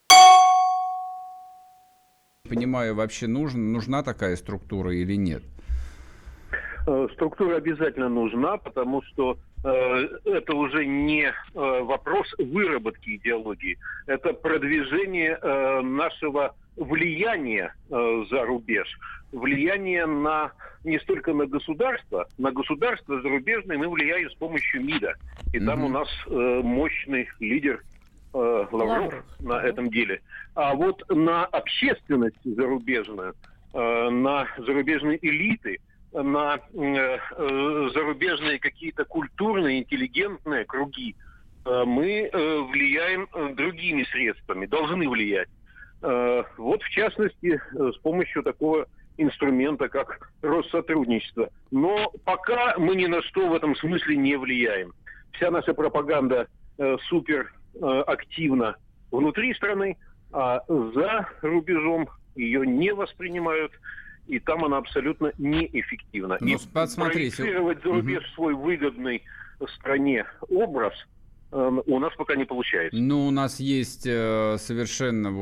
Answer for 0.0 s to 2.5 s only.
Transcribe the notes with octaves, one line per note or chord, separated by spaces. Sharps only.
F#5 C#6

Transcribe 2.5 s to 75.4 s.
понимаю, вообще нужен, нужна такая структура или нет. Э, Структура обязательно нужна, потому что э, это уже не э, вопрос выработки идеологии, это продвижение нашего влияния э, за рубеж, влияние на не столько на государство, на государство зарубежное мы влияем с помощью МИДа, и там у нас э, мощный лидер э, Лавров Лавров. на этом деле. А вот на общественность зарубежную, э, на зарубежные элиты, на э, э, зарубежные какие-то культурные, интеллигентные круги э, мы влияем другими средствами, должны влиять. Вот, в частности, с помощью такого инструмента, как Россотрудничество. Но пока мы ни на что в этом смысле не влияем. Вся наша пропаганда супер активна внутри страны, а за рубежом ее не воспринимают, и там она абсолютно неэффективна. Ну, и проецировать за рубеж свой выгодный стране образ э, у нас пока не получается. Ну, у нас есть э, совершенно, в